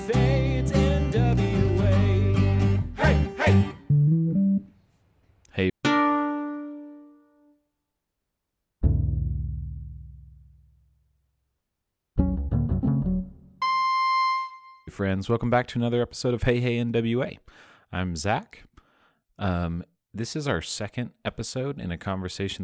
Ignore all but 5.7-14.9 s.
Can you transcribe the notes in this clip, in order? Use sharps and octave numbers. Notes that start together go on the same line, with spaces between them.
D4 A#4
C2 F2 A2 D3
A1 D#2 F#3 C#4
C#2
C#2 A2 D3 A#3
B1 F#2 C3 F#3
C#3 E3 A3 C4
D#1 F#3
C6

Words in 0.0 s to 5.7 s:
Fades, NWA. Hey, hey! Hey,